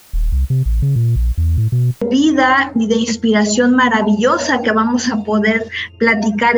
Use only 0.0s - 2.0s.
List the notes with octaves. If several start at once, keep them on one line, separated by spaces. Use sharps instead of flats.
D#1
C2
C3
A1
C#3
A#2
A#1
E2
A2
B2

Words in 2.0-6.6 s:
vida y de inspiración maravillosa que vamos a poder platicar